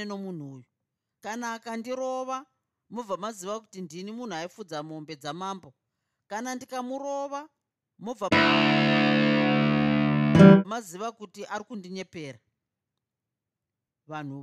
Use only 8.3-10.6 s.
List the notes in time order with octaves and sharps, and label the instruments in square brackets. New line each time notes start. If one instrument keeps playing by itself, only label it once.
[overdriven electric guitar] D2 [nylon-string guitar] E4
[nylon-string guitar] E3 G3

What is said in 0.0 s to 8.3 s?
nomunhu uyu. Kana akandirova mobva maziva kuti ndini munhu aifudza mombe dzamambo. Kana ndikamurova mobva